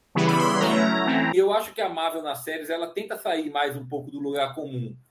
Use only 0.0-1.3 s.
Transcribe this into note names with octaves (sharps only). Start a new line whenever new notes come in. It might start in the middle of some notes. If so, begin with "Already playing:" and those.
C#3 E3 G3 B3 E4
B5
C6
B5
F#3 A3 C#4 E4 A#5
E3 A3 C4 E4